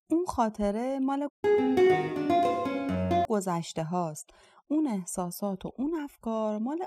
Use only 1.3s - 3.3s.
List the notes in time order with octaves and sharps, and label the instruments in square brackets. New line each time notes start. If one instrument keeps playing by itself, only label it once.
[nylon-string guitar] G#4
C4
F#4
D#3
D4
F4
C5
C#4
F#2
F4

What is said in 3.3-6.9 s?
گذشته هاست. اون احساسات و اون افکار مال